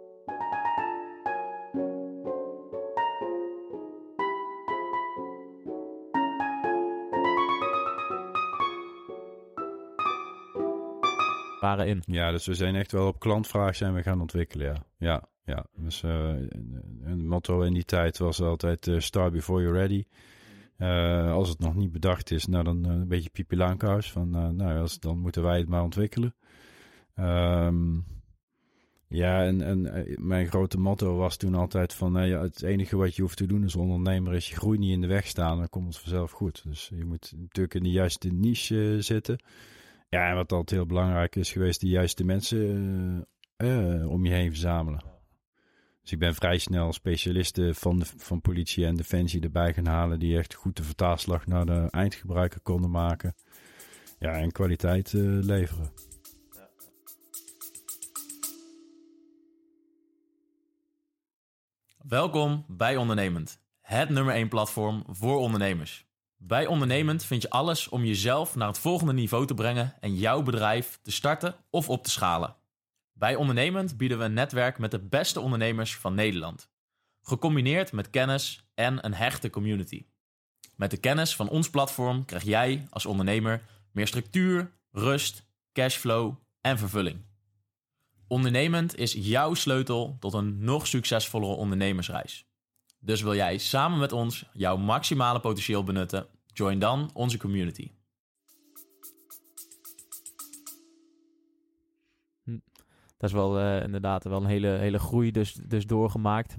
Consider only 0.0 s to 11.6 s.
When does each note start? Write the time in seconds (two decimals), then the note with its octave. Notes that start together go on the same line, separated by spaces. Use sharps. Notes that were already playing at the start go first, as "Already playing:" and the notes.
Already playing: F#4 A4 C#5
0.28 D4 F#4 B4 G#5
0.41 A#5
0.52 G#5
0.65 A#5
0.78 D4 F4 A4 A5
1.26 F#4 A#4 C#5 G#5
1.74 C#4 F#4 A#4 C#5
2.24 D4 F#4 A4 C5
2.73 F#4 A4 C#5
2.97 A#5
3.21 F4 G#4 C5
3.70 D#4 G#4 B4
4.19 E4 G4 B4 B5
4.68 F4 G#4 C5 B5
4.93 B5
5.17 C#4 F#4 A4 C5
5.66 D#4 F#4 A4 C#5
6.14 C#4 E4 G#4 A#5
6.40 G#5
6.64 F4 A4 C#5 G#5
7.12 C#4 F4 A4 C5 A#5
7.24 B5
7.37 C#6
7.49 C#6
7.62 F#4 A#4 C#5 D#6
7.73 D#6
7.86 E6
7.98 D#6
8.10 F#4 B4 E6
8.35 D#6
8.53 D6
8.60 F4 G#4 B4 C#6
9.09 F#4 A4 C#5
9.58 E4 G4 B4 E6
9.99 D#6
10.06 F#4 B4 D6
10.55 E4 G4 B4
11.03 F#4 B4 D6
11.19 D#6
11.29 D6